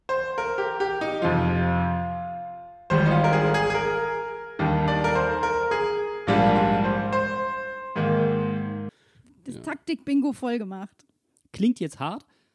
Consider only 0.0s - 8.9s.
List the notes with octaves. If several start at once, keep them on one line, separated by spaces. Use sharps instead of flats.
C5
A#4
G4
G4
D#4
F2 C3 F3 F4
G#1 G#2 G3 C5
D#4
F4
A#4
G#4
G#4
G#4
A#4
D#2 D#3 G3 D4
D5
A#4
C5
A#4
G#4
A#1 G#2 G3 A#3 D4 F4
F4
C5
C5
G#2 D#3 A#3